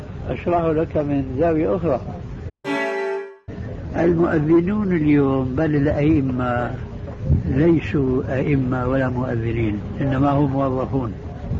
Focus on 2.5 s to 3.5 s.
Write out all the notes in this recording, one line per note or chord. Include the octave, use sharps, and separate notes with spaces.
G3 A3 C#4